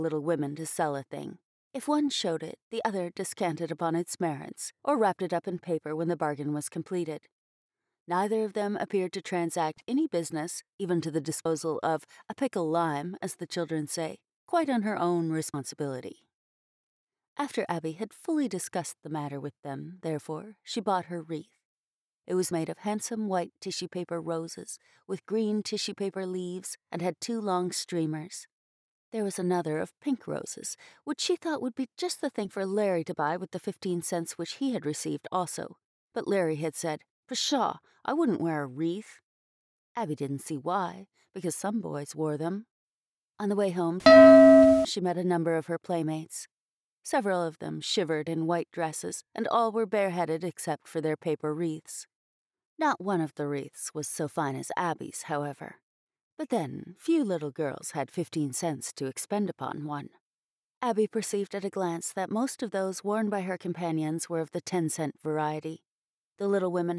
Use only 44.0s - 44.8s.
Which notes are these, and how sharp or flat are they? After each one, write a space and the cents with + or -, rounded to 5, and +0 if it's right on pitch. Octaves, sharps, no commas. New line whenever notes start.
C#4 -45 E5 -35